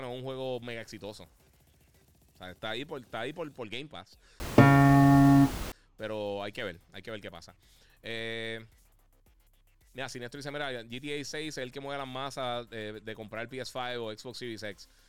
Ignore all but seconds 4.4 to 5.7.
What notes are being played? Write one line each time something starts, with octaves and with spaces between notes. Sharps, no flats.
C#3